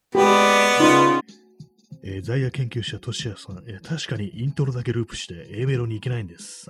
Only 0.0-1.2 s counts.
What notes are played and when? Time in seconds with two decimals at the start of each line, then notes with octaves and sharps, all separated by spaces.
0.15 G#3 B3 G4 D5 B5
0.80 C#3 D#4 F4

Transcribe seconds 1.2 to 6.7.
えー、在野研究者、としやさん、えー、確かにイントロだけループして A メロに行けないんです。